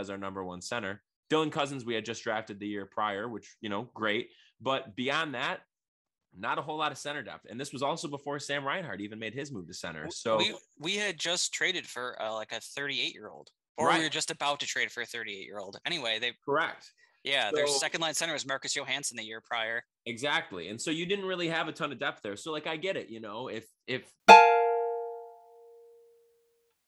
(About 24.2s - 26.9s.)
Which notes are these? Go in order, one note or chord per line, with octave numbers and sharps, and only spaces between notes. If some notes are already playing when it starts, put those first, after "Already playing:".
A#4 F5 G#5 A5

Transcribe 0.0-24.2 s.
as our number one center. Dylan Cozens, we had just drafted the year prior, which, you know, great. But beyond that, not a whole lot of center depth. And this was also before Sam Reinhart even made his move to center. So we, we had just traded for uh, like a 38 year old, or right. we were just about to trade for a 38 year old. Anyway, they correct. Yeah, so, their second line center was Marcus Johansson the year prior. Exactly. And so you didn't really have a ton of depth there. So like I get it, you know, if if